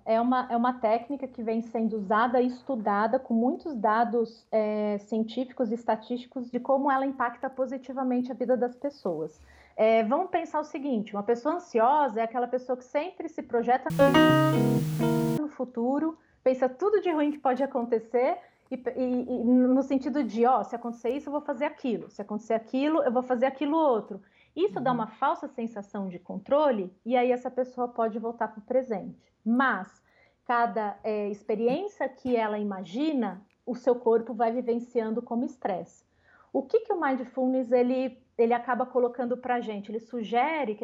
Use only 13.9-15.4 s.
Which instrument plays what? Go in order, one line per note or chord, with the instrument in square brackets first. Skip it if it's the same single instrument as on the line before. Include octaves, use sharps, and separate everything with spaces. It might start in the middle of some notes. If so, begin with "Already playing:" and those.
Already playing: [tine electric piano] E3
[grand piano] C#4
[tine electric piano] B3 F#4
[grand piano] D#4
[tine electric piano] C#3
G#3 B3 E4 A#4
D#3
A#3 E4 A#4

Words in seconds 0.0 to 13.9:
É uma, é uma técnica que vem sendo usada e estudada com muitos dados é, científicos e estatísticos de como ela impacta positivamente a vida das pessoas. É, vamos pensar o seguinte: uma pessoa ansiosa é aquela pessoa que sempre se projeta